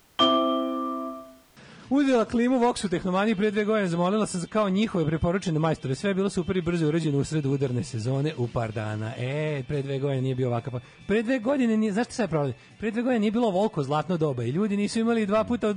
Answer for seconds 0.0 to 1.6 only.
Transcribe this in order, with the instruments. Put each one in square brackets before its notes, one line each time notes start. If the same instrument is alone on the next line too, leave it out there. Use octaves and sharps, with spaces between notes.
[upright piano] C4 E4 D6 G7